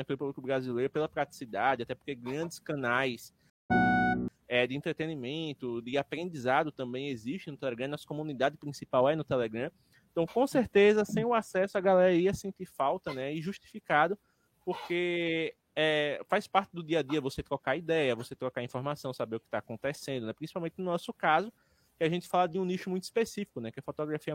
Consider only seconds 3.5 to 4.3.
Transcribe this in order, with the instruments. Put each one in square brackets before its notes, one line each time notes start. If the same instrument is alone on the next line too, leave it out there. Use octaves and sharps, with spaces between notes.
[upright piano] B1 A2 F#3 [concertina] F#5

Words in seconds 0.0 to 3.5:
pelo público brasileiro pela praticidade, até porque grandes canais